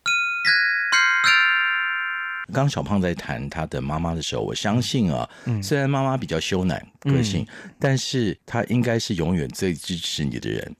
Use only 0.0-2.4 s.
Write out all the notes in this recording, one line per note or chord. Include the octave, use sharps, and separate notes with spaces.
F6 D#7
F#6 G#6 A#6 B6
C6 F6 G6 C7 C#7
E6 F6 G6 A6 D7 F7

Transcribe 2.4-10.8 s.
刚刚小胖在谈他的妈妈的时候，我相信啊，嗯、虽然妈妈比较羞赧个性，嗯、但是她应该是永远最支持你的人。